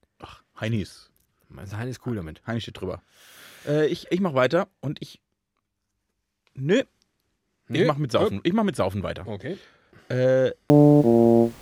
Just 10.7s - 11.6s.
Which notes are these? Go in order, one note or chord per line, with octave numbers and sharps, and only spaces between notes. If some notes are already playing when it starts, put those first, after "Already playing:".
Already playing: D3
A#2